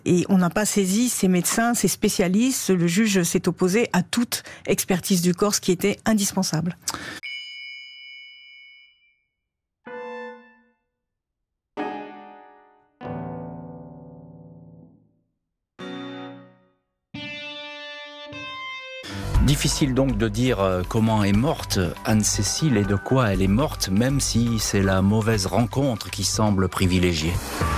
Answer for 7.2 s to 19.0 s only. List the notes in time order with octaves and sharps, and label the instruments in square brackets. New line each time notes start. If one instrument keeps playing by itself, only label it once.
[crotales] C#7 D7 F#7
[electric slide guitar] A#3 B4 C5 [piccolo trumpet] A5
[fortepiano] D4 D#4 F#4 G#4 D#5 G#5
[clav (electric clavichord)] A1 D2 B3
[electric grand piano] B2 F#3 C#4
[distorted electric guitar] D4
C5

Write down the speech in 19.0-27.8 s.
Difficile donc de dire euh, comment est morte Anne-Cécile et de quoi elle est morte, même si c'est la mauvaise rencontre qui semble privilégiée.